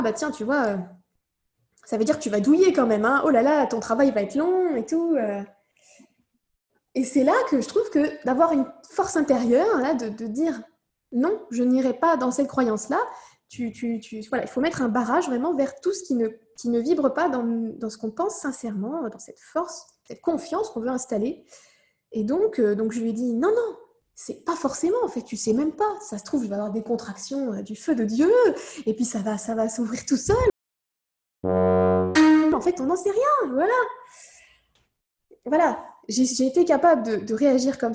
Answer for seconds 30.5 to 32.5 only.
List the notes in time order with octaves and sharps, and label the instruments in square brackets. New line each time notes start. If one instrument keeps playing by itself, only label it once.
[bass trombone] F#2
[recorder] D#4